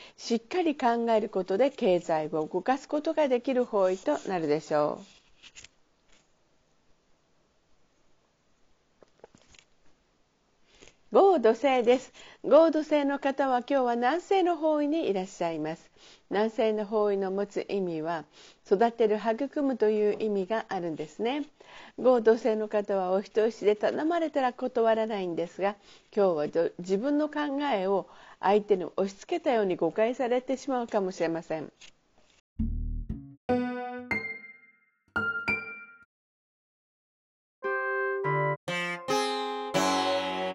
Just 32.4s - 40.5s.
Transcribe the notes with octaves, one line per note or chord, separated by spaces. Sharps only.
D#1
C#3
B3
C7
F6
D7
G4 C5
D3 F4 B5
F3
C4 G#4
F#2 F#3 E4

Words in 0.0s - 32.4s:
しっかり考えることで経済を動かすことができる方位となるでしょう。合土星です。合土星の方は今日は南西の方位にいらっしゃいます。南西の方位の持つ意味は育てる育むという意味があるんですね。合土星の方はお人よしで頼まれたら断らないんですが今日は自分の考えを相手に押し付けたように誤解されてしまうかもしれません。